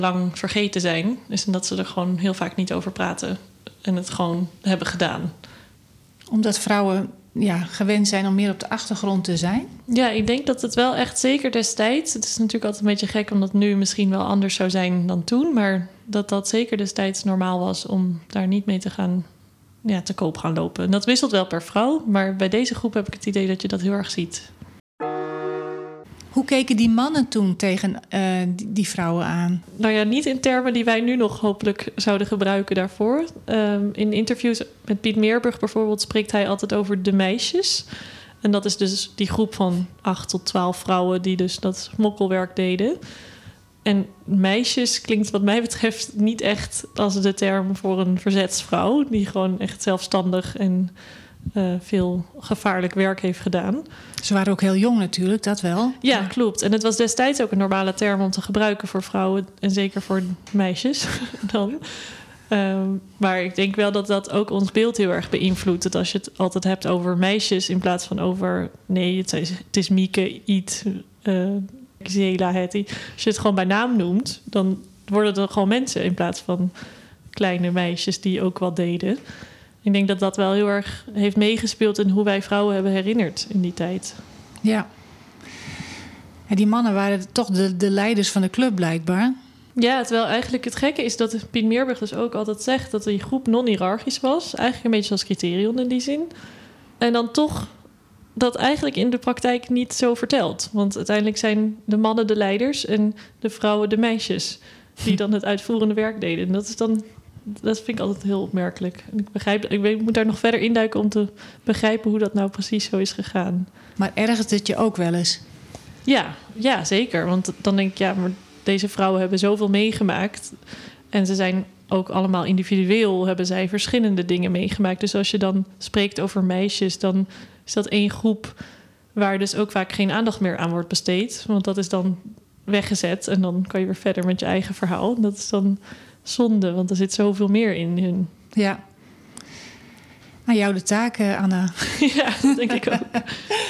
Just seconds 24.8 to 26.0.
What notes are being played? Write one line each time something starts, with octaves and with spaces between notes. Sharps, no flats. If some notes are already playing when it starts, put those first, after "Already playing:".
D#3 D#4 F#4 A#4 F#5